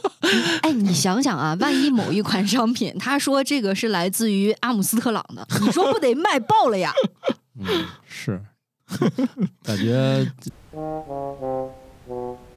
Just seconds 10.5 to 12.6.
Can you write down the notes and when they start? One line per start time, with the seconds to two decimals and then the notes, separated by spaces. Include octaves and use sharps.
10.75 D#3
11.08 C#3
11.41 C3
12.08 B2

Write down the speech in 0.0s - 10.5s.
哎，你想想啊，万一某一款商品，他说这个是来自于阿姆斯特朗的，你说不得卖爆了呀？嗯，是，感觉